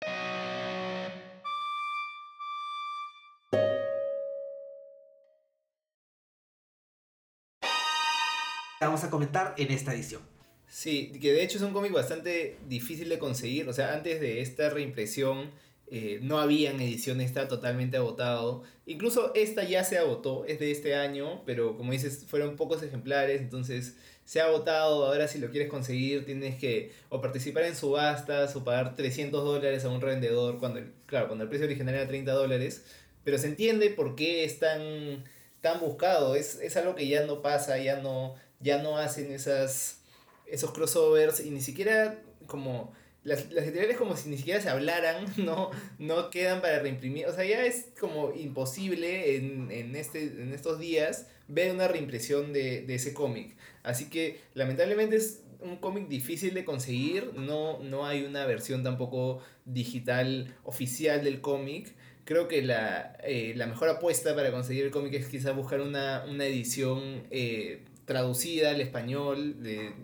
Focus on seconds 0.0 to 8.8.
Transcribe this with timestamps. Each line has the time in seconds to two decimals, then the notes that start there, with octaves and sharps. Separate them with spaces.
0.02 F#3 D#5
1.45 D6
2.40 D6
3.53 C#5 D#5
7.63 A#5 B5 D#6 G6